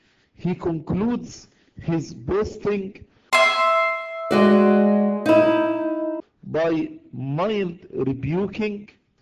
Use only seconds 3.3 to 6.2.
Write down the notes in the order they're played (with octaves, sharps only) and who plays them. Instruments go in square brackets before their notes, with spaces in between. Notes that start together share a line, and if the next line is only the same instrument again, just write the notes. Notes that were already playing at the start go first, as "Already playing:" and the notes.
[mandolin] E5 C6
[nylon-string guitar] G#3 F#4 D5
D#4 E4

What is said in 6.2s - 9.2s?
by mild rebuking,